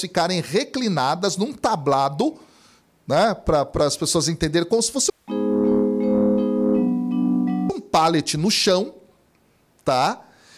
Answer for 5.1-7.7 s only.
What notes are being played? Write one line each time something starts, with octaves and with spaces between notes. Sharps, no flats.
G#3 B3 D#4 G#4 C5
G#3 B3 D#4 G#4 C5
G#3 B3 D#4 G#4 C5
G#3 B3 D#4 G#4 C5
F#3 B3 D4
F#3 B3 D4
F#3 B3 D4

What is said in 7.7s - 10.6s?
um pallet no chão. Tá?